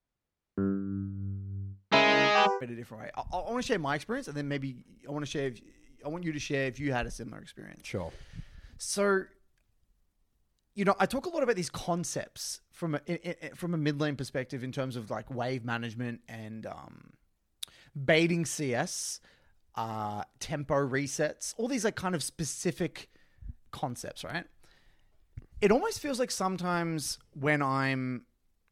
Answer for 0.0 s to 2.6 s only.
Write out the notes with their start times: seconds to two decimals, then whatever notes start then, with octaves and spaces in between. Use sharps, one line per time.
0.58 G2
1.93 C#3 G#3 E4 A#4
2.35 G4 B4